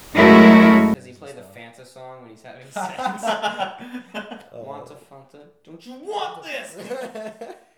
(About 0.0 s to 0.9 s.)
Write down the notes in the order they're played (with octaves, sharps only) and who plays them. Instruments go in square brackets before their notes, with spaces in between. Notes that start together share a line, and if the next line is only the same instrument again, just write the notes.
[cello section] F#2 G#3 A3 E4 F#4 A#4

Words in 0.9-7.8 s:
Does he play the stuff. Fanta song when he's having sex? oh. Wanta Fanta? Don't you oh. want this?